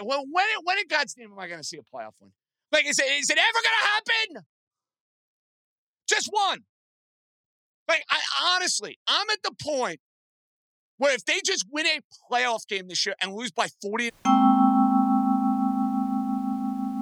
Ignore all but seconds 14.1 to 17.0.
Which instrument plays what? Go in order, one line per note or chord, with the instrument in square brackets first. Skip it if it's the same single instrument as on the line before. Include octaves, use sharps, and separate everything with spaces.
[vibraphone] G#3 A#3 C4 G5 C#6 E6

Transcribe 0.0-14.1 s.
When, when, when in God's name am I going to see a playoff win? Like, is it, is it ever going to happen? Just one. Like, I honestly, I'm at the point where if they just win a playoff game this year and lose by 40 the